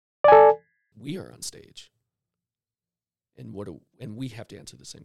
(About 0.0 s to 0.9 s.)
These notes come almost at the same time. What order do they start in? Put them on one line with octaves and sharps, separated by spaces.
D5 G#5 A4